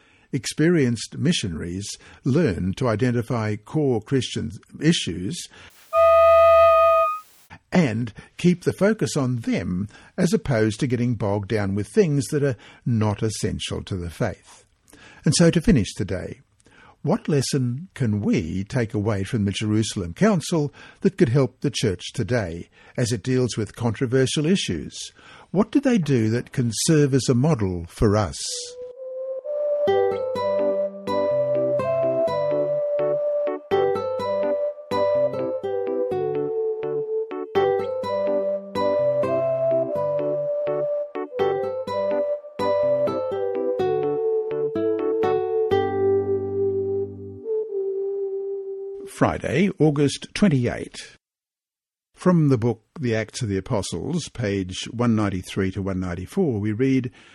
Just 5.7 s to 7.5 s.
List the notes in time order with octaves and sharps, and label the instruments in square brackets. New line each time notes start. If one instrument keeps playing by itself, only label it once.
[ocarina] E5 [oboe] D#6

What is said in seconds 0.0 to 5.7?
Experienced missionaries learn to identify core Christian issues